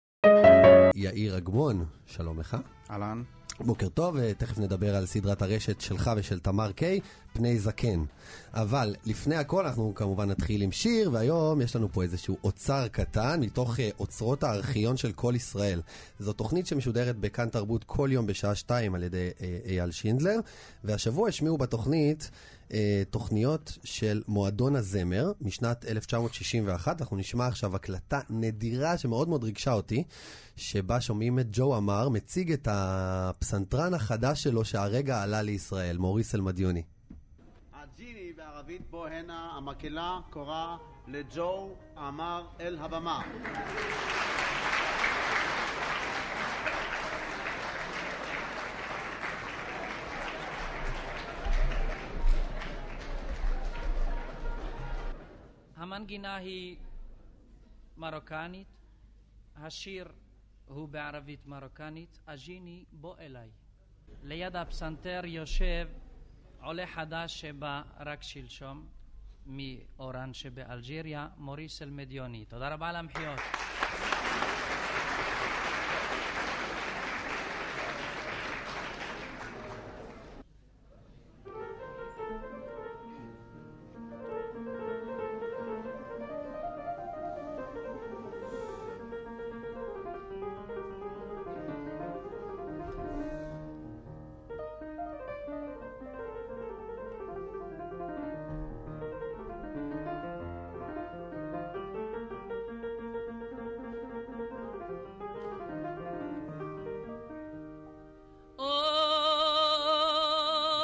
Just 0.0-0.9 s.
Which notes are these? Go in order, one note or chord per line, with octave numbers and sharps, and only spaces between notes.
G#3 D#5
F#2 E5
F#2 C#5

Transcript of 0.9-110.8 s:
יאיר אגמון, שלום לך. אהלן. בוקר טוב, ותכף נדבר על סדרת הרשת שלך ושל תמר קיי, פני זקן. אבל לפני הכל אנחנו כמובן נתחיל עם שיר, והיום יש לנו פה איזשהו אוצר קטן מתוך uh, אוצרות הארכיון של כל ישראל. זו תוכנית שמשודרת בכאן תרבות כל יום בשעה שתיים על ידי uh, אייל שינדלר, והשבוע השמיעו בתוכנית uh, תוכניות של מועדון הזמר משנת 1961. אנחנו נשמע עכשיו הקלטה נדירה שמאוד מאוד ריגשה אותי, שבה שומעים את ג'ו אמר מציג את הפסנתרן החדש שלו שהרגע עלה לישראל, מוריס אלמדיוני. הג'יני בערבית בו הנה המקהלה קוראה לג'ו אמר אל הבמה. המנגינה היא מרוקנית, השיר הוא בערבית מרוקנית, אג'יני בוא אליי. ליד הפסנתר יושב עולה חדש שבא רק שלשום מאורן שבאלג'יריה, מוריס אלמדיוני. תודה רבה על המחיאות.